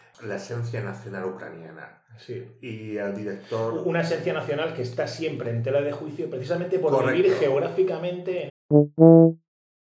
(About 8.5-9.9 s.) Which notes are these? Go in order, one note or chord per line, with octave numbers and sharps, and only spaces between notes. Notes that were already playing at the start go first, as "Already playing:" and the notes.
D3
E3